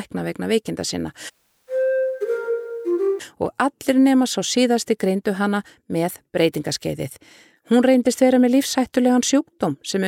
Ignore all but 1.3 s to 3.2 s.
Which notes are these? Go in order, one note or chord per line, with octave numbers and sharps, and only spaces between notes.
C5
G#4
A#4
F4
G4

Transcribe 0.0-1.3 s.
lækna vegna veikinda sinna